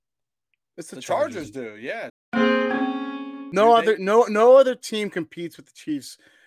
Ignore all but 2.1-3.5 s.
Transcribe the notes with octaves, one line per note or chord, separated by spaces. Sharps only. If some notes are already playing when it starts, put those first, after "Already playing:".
A#3 C4 G#4
C4 C#4